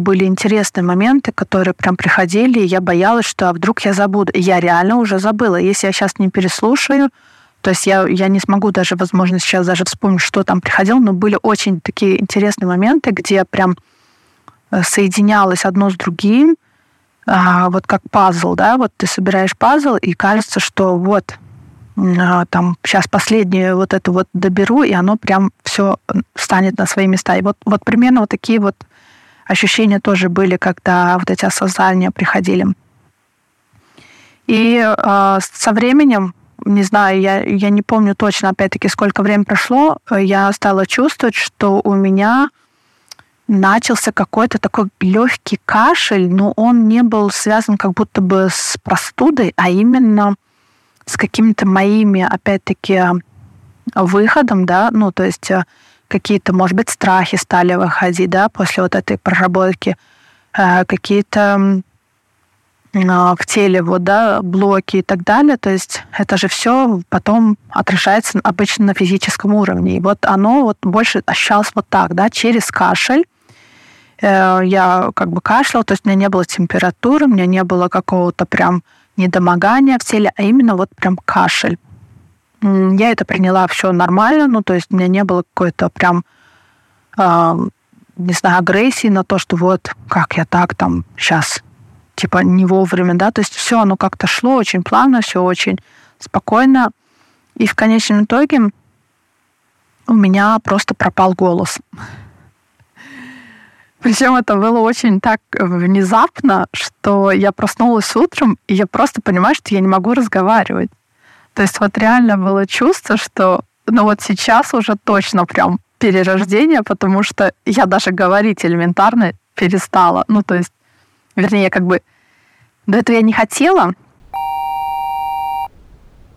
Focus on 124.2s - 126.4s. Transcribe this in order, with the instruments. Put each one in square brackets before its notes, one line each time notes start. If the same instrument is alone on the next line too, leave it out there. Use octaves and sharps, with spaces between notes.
[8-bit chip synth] G5 A#5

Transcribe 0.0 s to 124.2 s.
были интересные моменты, которые прям приходили, и я боялась, что а вдруг я забуду. И я реально уже забыла. Если я сейчас не переслушаю, то есть я, я не смогу даже, возможно, сейчас даже вспомнить, что там приходило, но были очень такие интересные моменты, где прям Э, соединялось одно с другим, а, вот как пазл, да, вот ты собираешь пазл, и кажется, что вот там сейчас последнее вот это вот доберу, и оно прям все станет на свои места. И вот, вот примерно вот такие вот ощущения тоже были, когда вот эти осознания приходили. И э, со временем, не знаю, я, я не помню точно, опять-таки, сколько времени прошло, я стала чувствовать, что у меня начался какой-то такой легкий кашель, но он не был связан как будто бы с простудой, а именно с какими-то моими, опять-таки, выходом, да, ну, то есть э, какие-то, может быть, страхи стали выходить, да, после вот этой проработки, э, какие-то в теле вот, да, блоки и так далее. То есть это же все потом отражается обычно на физическом уровне. И вот оно вот больше ощущалось вот так, да, через кашель, Э, я как бы кашляла, то есть у меня не было температуры, у меня не было какого-то прям недомогания в теле, а именно вот прям кашель. Я это приняла все нормально, ну, то есть у меня не было какой-то прям, э, не знаю, агрессии на то, что вот как я так там сейчас, типа не вовремя, да, то есть все оно как-то шло очень плавно, все очень спокойно. И в конечном итоге у меня просто пропал голос. Причем это было очень так внезапно, что я проснулась утром, и я просто понимаю, что я не могу разговаривать. То есть вот реально было чувство, что ну вот сейчас уже точно прям перерождение, потому что я даже говорить элементарно перестала. Ну, то есть, вернее, как бы до этого я не хотела,